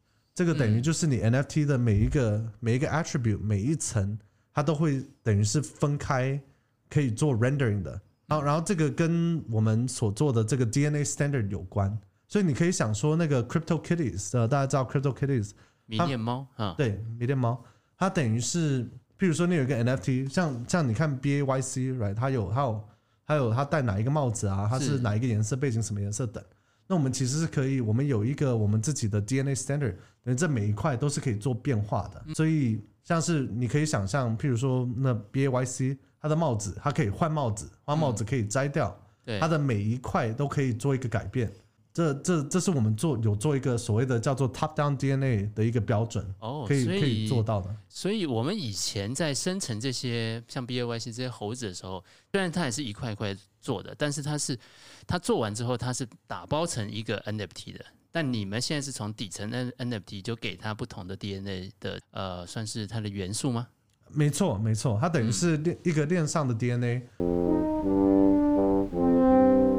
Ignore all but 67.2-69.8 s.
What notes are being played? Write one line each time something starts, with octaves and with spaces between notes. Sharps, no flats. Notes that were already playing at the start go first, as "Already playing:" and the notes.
Already playing: F2
D#4
G2 D4
G2
F2 C4
G2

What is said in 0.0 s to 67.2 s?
这个等于就是你 NFT 的每一个每一个 attribute 每一层。它都会等于是分开 可以做 rendering 的，然后然后这个跟我们所做的这个 DNA standard 有关，所以你可以想说那个 Crypto Kitties，呃，大家知道 Crypto Kitties 迷恋猫？啊，对，迷恋猫，它等于是，譬如说你有一个 NFT，像像你看 BAYC，right，它有它有 它有它戴哪一个帽子啊，它是哪一个颜色背景什么颜色等，那我们其实是可以，我们有一个我们自己的 DNA standard，等于这每一块都是可以做变化的，所以。像是你可以想象，譬如说那 B A Y C，它的帽子它可以换帽子，换帽子可以摘掉，嗯、它的每一块都可以做一个改变。这这这是我们做有做一个所谓的叫做 Top Down DNA 的一个标准哦，可以可以做到的。所以我们以前在生成这些像 B A Y C 这些猴子的时候，虽然它也是一块一块做的，但是它是 它做完之后它是打包成一个 N F T 的。但你们现在是从底层 N NFT 就给它不同的 DNA 的呃，算是它的元素吗？没错，没错，它等于是链一个链上的 DNA，